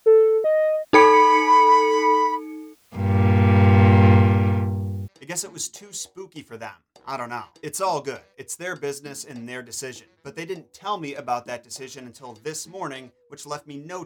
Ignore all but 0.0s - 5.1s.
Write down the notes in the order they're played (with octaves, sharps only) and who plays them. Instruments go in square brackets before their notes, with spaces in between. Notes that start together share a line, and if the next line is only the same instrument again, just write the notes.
[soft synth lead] A4
D#5
[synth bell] D#4 A4 C#7 [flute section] B5
[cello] G2 A#2